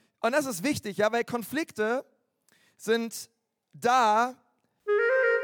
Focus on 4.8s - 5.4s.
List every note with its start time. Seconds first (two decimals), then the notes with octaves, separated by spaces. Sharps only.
4.88 G#4
4.99 A#4
5.09 C5
5.23 A#4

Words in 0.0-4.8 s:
und das ist wichtig, ja, weil Konflikte sind da,